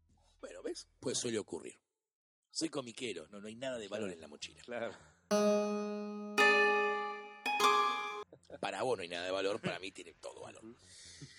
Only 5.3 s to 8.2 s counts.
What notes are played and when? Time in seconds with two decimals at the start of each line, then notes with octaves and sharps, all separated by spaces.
5.31 G#3
6.38 G#4 D5
7.46 G#5
7.60 G#4 C6 D6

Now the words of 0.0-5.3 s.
Bueno, ¿ves? Pues suele ocurrir. Soy comiquero, no, no hay nada de valor en la mochila. Claro.